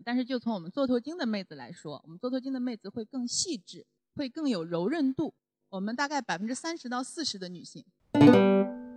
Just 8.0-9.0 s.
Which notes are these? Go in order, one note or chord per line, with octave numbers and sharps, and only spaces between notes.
D4
D3
B3
G3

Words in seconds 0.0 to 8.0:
但是就从我们座头巾的妹子来说，我们座头巾的妹子会更细致，会更有柔韧度。我们大概百分之三十到四十的女性。